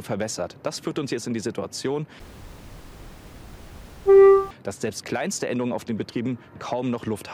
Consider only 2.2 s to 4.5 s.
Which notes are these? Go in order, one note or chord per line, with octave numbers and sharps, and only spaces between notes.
G4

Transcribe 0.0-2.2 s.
verwässert. Das führt uns jetzt in die Situation,